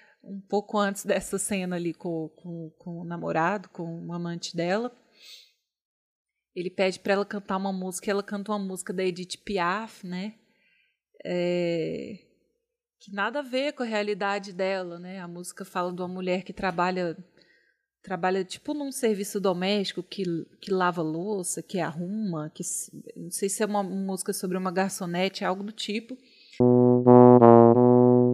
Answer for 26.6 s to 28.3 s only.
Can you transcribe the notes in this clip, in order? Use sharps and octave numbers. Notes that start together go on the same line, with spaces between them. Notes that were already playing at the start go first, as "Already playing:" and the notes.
Already playing: B2
B2
A#2
B2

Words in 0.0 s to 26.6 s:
um pouco antes dessa cena ali com, com, com o namorado, com o amante dela. Ele pede para ela cantar uma música, ela canta uma música da Edith Piaf, né? É, que nada a ver com a realidade dela, né? A música fala de uma mulher que trabalha trabalha tipo num serviço doméstico que, que lava louça, que arruma, que não sei se é uma música sobre uma garçonete, algo do tipo,